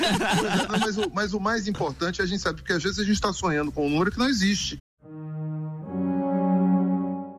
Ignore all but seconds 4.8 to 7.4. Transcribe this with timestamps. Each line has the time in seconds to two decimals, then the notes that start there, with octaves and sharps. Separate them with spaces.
5.02 D#3
5.85 F#2 F#3 G3 C#4